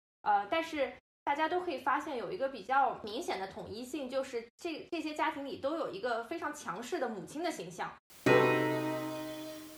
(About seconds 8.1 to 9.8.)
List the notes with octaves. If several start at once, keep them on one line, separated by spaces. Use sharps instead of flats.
C3 D#4 F#4 A4 B4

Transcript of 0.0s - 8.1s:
呃，但是大家都可以发现有一个比较明显的统一性，就是这这些家庭里都有一个非常强势的母亲的形象，